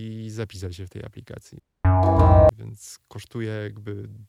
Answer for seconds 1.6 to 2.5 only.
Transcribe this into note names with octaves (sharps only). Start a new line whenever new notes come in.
F#2
E3 G3
B1 F2 G#2 D#3 G4 C5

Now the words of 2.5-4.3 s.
Więc kosztuje jakby